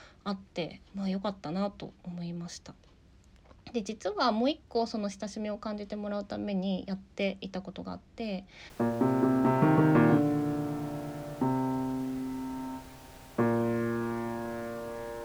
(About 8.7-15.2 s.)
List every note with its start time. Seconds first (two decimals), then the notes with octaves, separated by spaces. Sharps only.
8.80 A#2
9.01 C3
9.23 C3
9.45 C3
9.62 D#3
9.77 D#3
9.95 A#2
10.10 D3
11.41 C3
13.38 A#2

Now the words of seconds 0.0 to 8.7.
あってまあ良かったなと思いました。で実はもう一個その親しみを感じてもらうためにやっていたことがあって